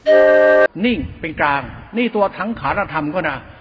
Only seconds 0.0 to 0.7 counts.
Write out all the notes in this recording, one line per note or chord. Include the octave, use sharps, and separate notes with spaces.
D4 G4 C5 D#5